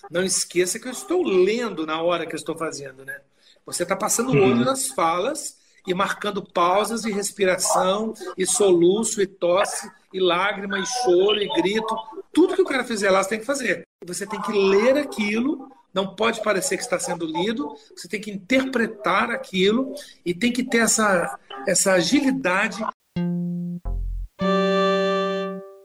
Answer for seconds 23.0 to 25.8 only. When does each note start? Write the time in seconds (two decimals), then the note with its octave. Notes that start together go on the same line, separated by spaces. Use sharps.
23.16 F3
23.85 F1
24.41 F#3 G4 D5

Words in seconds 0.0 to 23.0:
Não esqueça que eu estou lendo na hora que eu estou fazendo, né? Você está passando o olho uhum. nas falas e marcando pausas e respiração, e soluço, e tosse, e lágrima, e choro, e grito. Tudo que o cara fizer lá, você tem que fazer. Você tem que ler aquilo não pode parecer que está sendo lido, você tem que interpretar aquilo e tem que ter essa, essa agilidade